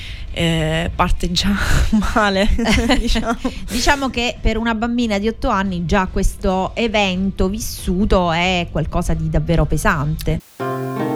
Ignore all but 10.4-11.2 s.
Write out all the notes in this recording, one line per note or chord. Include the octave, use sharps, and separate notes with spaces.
C3 F4
D#3 A3